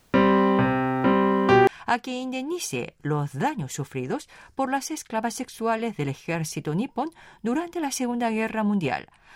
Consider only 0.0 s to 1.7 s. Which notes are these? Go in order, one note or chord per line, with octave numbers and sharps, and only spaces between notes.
G3 C4
C3
G3 C4
B2 G4